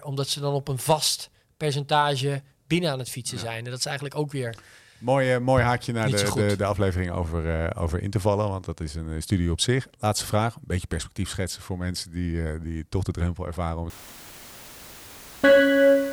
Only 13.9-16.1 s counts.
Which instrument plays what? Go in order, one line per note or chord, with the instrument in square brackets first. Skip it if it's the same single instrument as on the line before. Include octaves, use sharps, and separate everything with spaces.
[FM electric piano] C#4 C#5 F#6 G#6 B6